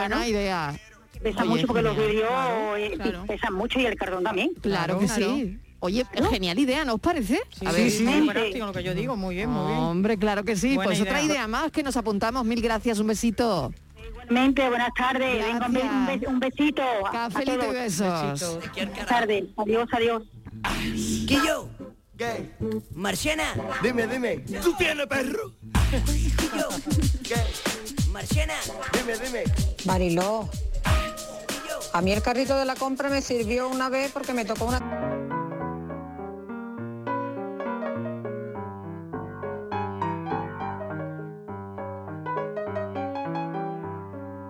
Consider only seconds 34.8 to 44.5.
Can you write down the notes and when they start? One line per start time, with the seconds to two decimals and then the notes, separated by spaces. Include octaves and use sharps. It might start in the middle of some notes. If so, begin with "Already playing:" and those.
Already playing: E2 A#3
34.91 D#5
35.02 C#3 D#5
35.11 C#5
35.31 E3 B4
35.51 C#5
35.60 E2 B4
35.89 C#4 C#5
36.18 G3
36.49 A#3
36.78 A#2
37.07 C#4 B4
37.36 G3
37.60 C#5
37.65 A#3 B4
37.82 D#5
37.86 C#5
37.95 A#2
38.05 D#5
38.25 G#3 C#5
38.55 G2
38.84 E3
39.13 G1
39.43 G#3 C#5
39.72 G2 G#5
40.01 E3 A#5
40.26 G5
40.30 G1 G#5
40.60 G2 G5
40.80 D#5
40.90 D#3
40.99 C#5
41.19 G#3
41.48 G2
41.78 G2 C#5
42.08 D#3
42.26 B4
42.36 G#3 C#5
42.56 D#5
42.67 G2
42.75 D#5
42.95 C#4 G5
43.15 G#5
43.25 E3
43.35 G#5
43.54 G3 G5
43.83 G2
44.13 C#4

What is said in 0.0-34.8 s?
buena idea. Pesa Oye, mucho porque los vidrios eh, sí, pesan mucho y el cartón también. Claro, que sí. Oye, genial idea, ¿no os parece? A ver, sí, muy práctico lo que yo digo, muy bien, muy bien. Hombre, claro que sí. Buena pues otra idea. más que nos apuntamos. Mil gracias, un besito. Igualmente, buenas tardes. Venga, un, be- un be- un besito. Cafelito y besos. Buenas tardes. Adiós, adiós. Quillo. ¿Qué? Marciana. Dime, dime. ¿Tú tienes perro? Quillo. ¿Qué? Marciana. Dime, dime. Mariló, A mí el carrito de la compra me sirvió una vez porque me tocó una